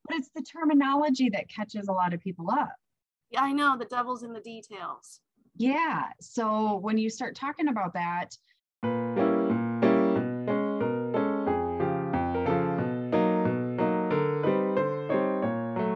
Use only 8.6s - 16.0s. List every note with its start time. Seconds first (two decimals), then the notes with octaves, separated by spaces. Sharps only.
8.83 A#2 B4
9.16 G3 A#3 C#4 E4
9.50 A#2
9.82 G3 A#3 C#4 E4
10.15 B2
10.47 G#3 C#4
10.80 B2 A#4
11.14 G#3 C#4 A4
11.46 F2 G#4
11.80 C#3 F3 G4
12.13 F2
12.35 A#4
12.46 C#3 F3 A4
12.78 B2
13.12 F#3 A#3 D#4
13.45 B2
13.78 F#3 A#3 D#4
14.10 D3 A#4
14.43 G3 C4 D#4 B4
14.77 D3 C5
15.09 G3 C4 D#4 C#5
15.42 A#2 C#5
15.76 F#3 A3